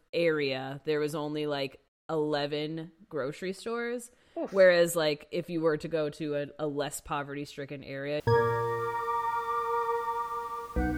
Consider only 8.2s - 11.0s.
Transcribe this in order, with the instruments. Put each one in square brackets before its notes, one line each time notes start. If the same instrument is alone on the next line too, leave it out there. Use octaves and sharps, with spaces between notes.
[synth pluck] A#2 G#6 [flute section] A#4 D6
[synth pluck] B1 [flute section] F#5 G6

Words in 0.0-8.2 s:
area there was only like 11 grocery stores Oof. Whereas, like, if you were to go to a, a less poverty stricken area,